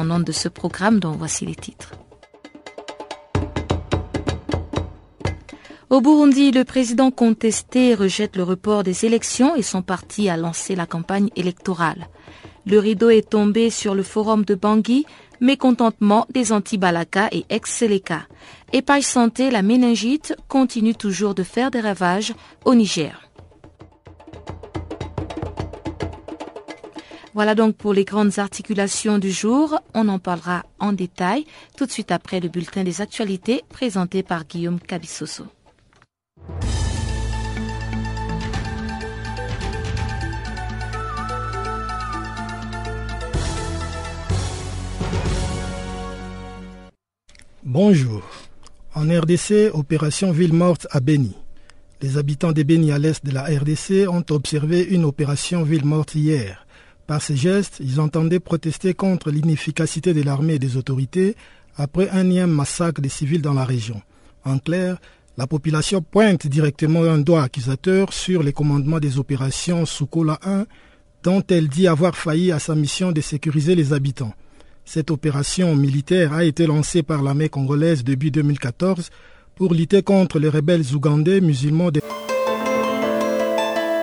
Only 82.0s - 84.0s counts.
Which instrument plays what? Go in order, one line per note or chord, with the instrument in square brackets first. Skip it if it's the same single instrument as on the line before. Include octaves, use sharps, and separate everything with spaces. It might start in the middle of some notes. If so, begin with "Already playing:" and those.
Already playing: [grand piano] A3 D4
[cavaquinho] C6
C5
[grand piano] A3 [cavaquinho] A5
[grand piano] C4
[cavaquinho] C5
[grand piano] A3
[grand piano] C4 [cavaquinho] C6
[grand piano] A3 D4 [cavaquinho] E4
[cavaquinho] C5
E4
A5
E4